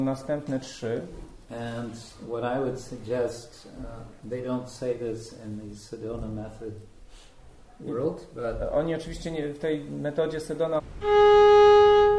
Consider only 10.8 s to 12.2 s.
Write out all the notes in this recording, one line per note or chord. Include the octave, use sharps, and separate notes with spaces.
G#4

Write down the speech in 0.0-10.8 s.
następne trzy. And what I would suggest, uh, they don't say this in the Sedona method world, but E, Oni oczywiście nie, w tej metodzie Sedona